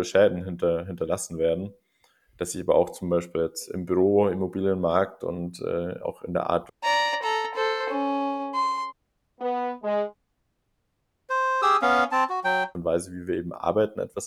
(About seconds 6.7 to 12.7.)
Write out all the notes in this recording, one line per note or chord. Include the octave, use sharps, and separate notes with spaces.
D5 A#5
A4 A#5
A4 C5
C#4
C6
B3
G#3
C5
G4 G#4 D#6 E6
B3 C#4 F5
C4 A5
F#4
F#3 G5